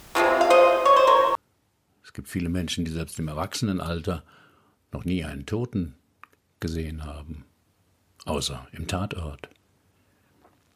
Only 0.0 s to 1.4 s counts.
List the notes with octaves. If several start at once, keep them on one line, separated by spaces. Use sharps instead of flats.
C3 F3 G#3 C4
F5
C5 D#5
C#5
C5
A#4 C#5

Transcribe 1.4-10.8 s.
Es gibt viele Menschen, die selbst im Erwachsenenalter noch nie einen Toten gesehen haben, außer im Tatort.